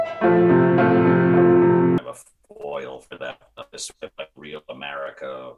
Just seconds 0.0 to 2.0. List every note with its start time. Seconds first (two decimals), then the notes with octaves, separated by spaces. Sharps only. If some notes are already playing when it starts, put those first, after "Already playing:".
Already playing: E5
0.21 F3 A3
0.49 C3
0.78 F3 A3
1.06 C3
1.34 F3 A3
1.62 C3